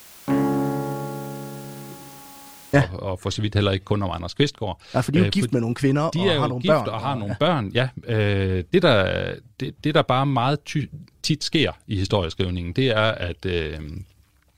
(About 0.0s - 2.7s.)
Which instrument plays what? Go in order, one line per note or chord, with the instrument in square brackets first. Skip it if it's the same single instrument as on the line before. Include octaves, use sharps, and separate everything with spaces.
[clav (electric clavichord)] C#2 D3 [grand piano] C#4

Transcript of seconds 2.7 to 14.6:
ja. og for så vidt heller ikke kun om Anders Kvistgaard. Ja, for de er jo øh, gift med nogle kvinder de og er har nogle gift børn. og har nogle børn, ja. Øh, det, der, det, det, der bare meget ty, tit sker i historieskrivningen, det er, at, øh,